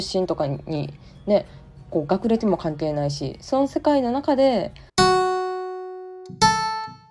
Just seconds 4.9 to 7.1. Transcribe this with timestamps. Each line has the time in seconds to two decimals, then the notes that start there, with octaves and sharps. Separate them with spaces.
4.98 F#4
6.42 A4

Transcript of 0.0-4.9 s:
身とかにねこう学歴も関係ないしその世界の中で